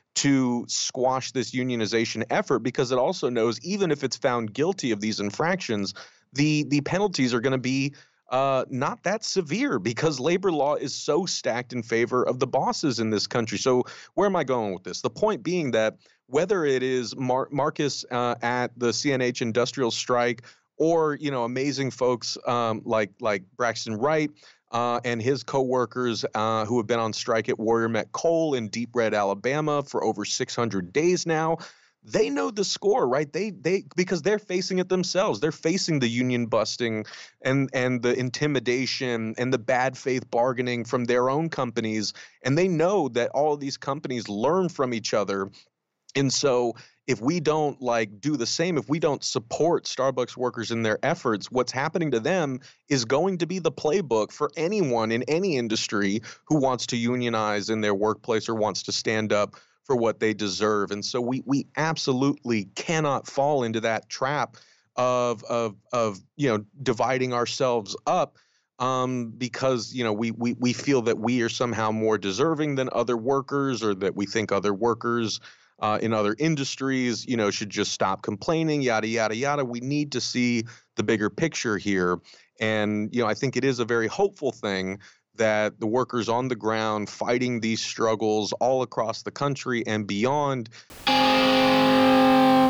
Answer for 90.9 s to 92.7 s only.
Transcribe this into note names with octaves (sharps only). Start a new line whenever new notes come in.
C4 G#4